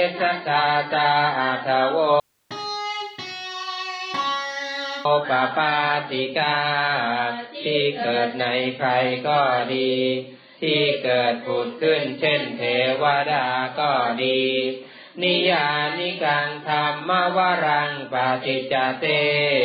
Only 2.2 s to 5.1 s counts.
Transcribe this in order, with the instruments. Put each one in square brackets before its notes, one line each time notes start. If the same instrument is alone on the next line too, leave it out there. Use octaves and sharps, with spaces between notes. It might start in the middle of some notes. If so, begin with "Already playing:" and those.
[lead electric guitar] G#4
F#4
[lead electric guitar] C#4 [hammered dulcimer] C#6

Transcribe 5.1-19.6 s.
ปปาติกาที่เกิดในใครก็ดีที่เกิดผุดขึ้นเช่นเทวดาก็ดีนิยานิกังธรรมวรังปฏิจจเต